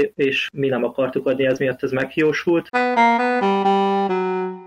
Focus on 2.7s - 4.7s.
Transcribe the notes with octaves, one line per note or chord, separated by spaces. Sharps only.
B3
A#3
B3
G3
G3
F#3